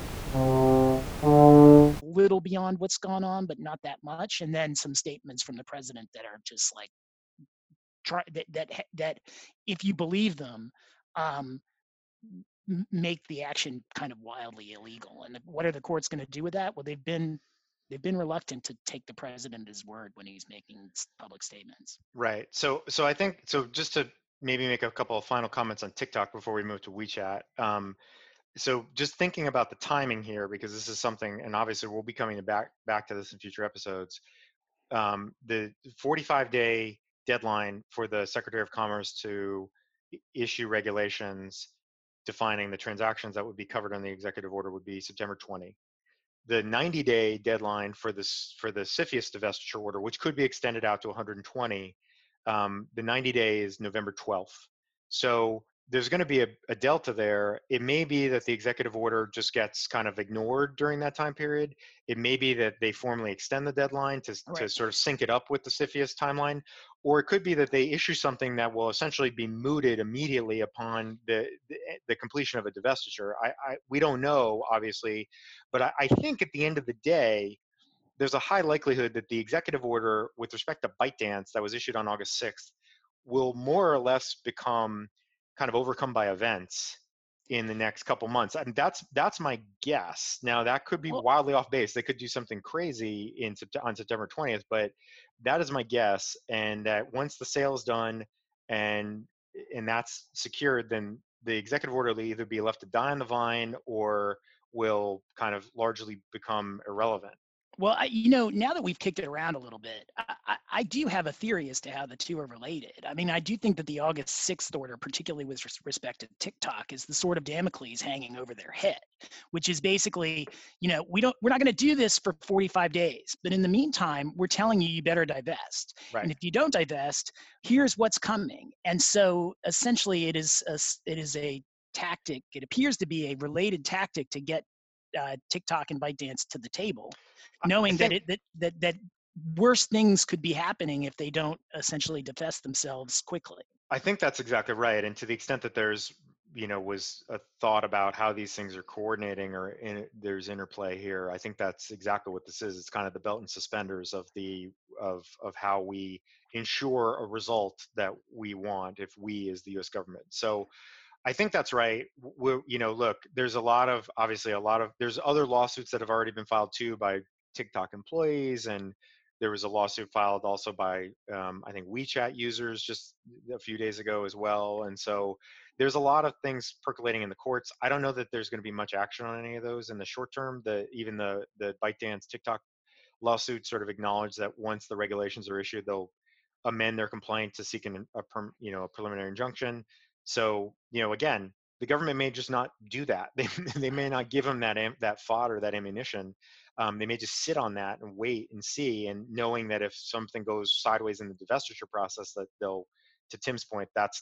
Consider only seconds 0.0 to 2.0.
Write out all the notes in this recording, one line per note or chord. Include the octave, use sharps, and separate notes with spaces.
C3
D3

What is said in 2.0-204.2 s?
little beyond what's gone on but not that much. And then some statements from the president that are just like try that that that if you believe them um make the action kind of wildly illegal. And what are the courts going to do with that? Well they've been they've been reluctant to take the president his word when he's making public statements. Right. So so i think so just to maybe make a couple of final comments on TikTok before we move to WeChat. Um, so just thinking about the timing here, because this is something, and obviously we'll be coming back back to this in future episodes. Um, the 45 day deadline for the Secretary of Commerce to issue regulations defining the transactions that would be covered on the executive order would be September 20. The 90 day deadline for this for the CFIUS divestiture order, which could be extended out to 120, um, the 90 days November 12th. So there's going to be a, a, delta there. It may be that the executive order just gets kind of ignored during that time period. It may be that they formally extend the deadline to, right. to sort of sync it up with the CFIUS timeline, or it could be that they issue something that will essentially be mooted immediately upon the the, the completion of a divestiture. I, I, we don't know, obviously, but I, I think at the end of the day, there's a high likelihood that the executive order with respect to ByteDance that was issued on August 6th will more or less become kind of overcome by events in the next couple months. and that's that's my guess. Now that could be wildly off base. They could do something crazy in on September 20th, but that is my guess. And that once the sale is done and and that's secured, then the executive order will either be left to die on the vine or will kind of largely become irrelevant. Well, I, you know, now that we've kicked it around a little bit, I, I, I, do have a theory as to how the two are related. I mean, I do think that the August 6th order, particularly with respect to TikTok, is the sort of Damocles hanging over their head, which is basically, you know, we don't, we're not going to do this for 45 days, but in the meantime, we're telling you you better divest. Right. And if you don't divest, here's what's coming. And so, essentially, it is a, it is a tactic. It appears to be a related tactic to get uh, TikTok and ByteDance to the table, knowing that it that, that that worse things could be happening if they don't essentially divest themselves quickly. I think that's exactly right, and to the extent that there's you know was a thought about how these things are coordinating or in, there's interplay here i think that's exactly what this is it's kind of the belt and suspenders of the of of how we ensure a result that we want if we as the us government so I think that's right. We're, you know, look, there's a lot of obviously a lot of there's other lawsuits that have already been filed too by TikTok employees, and there was a lawsuit filed also by um, I think WeChat users just a few days ago as well. And so there's a lot of things percolating in the courts. I don't know that there's going to be much action on any of those in the short term. The even the the ByteDance TikTok lawsuit sort of acknowledged that once the regulations are issued, they'll amend their complaint to seek an, a you know a preliminary injunction. So, you know, again, the government may just not do that. They, they may not give them that that fodder, that ammunition. Um, they may just sit on that and wait and see, and knowing that if something goes sideways in the divestiture process, that they'll, to Tim's point, that's